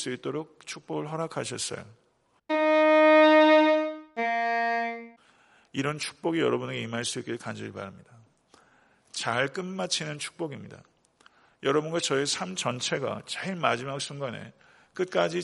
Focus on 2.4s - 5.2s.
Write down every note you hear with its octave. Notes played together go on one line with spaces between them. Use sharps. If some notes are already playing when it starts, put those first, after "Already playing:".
D#4
A#3